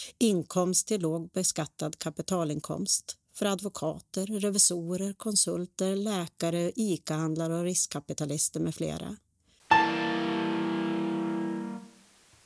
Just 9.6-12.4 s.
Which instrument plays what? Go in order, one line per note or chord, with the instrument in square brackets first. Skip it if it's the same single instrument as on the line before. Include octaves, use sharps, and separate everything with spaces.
[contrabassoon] E3 [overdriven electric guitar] G3 A#3 [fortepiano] A5